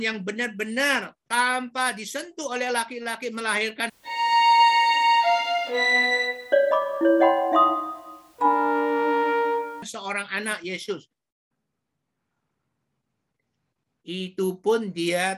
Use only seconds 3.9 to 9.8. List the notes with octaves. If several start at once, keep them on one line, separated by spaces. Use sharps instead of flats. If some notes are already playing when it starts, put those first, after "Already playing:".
A#5 C#7
F5
B3 B6
C#5 D5
D#5 B5 D6
E4 C#5
C#5 D#5 F#5 G5 B5 C6
D#4 E5 F5 C6 D#6
D4 A#4 G#5 B5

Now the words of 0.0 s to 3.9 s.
yang benar-benar tanpa disentuh oleh laki-laki melahirkan